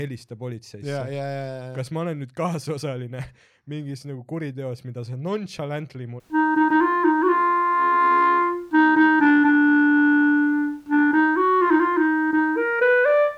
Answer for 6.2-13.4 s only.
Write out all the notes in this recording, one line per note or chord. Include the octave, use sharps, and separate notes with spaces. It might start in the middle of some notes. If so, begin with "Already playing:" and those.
D#4
D#4
D#4
F4
D#4
F#4
F4
D#4
D#4
D4
D4
D4
D#4
F#4
F4
D#4
F4
D#4
D#4
A#4
B4
D5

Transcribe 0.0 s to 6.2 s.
helista politseisse. Ja, ja, ja, ja, kas ma olen nüüd kaasosaline mingis nagu kuriteos, mida sa nonchalantly